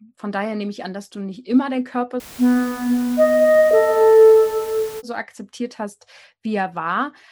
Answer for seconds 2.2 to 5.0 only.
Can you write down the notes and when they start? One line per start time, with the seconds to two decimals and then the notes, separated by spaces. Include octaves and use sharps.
2.39 B3
3.17 D#5
3.72 A4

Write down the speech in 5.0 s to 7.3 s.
so akzeptiert hast, wie er war.